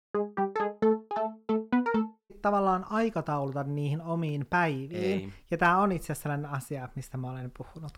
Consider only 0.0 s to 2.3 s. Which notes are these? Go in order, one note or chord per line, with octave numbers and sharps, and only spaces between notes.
G#3 G#4
G3 G4
A4
G#3 G#4
A3 A4
G#4
A3 A4
A3 A4
B3 B4
A#4
A3 A4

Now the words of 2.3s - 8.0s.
tavallaan aikatauluta niihin omiin päiviin. Ei. Ja tämä on itse asiassa sellainen asia, mistä mä olen puhunut.